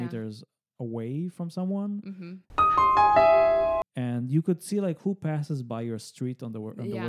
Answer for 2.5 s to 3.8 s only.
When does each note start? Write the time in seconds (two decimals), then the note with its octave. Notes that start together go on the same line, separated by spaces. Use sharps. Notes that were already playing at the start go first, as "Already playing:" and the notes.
2.58 D#6
2.77 C6
2.97 G#5
3.16 E5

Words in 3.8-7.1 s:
and you could see like who passes by your street on the, on the Yeah.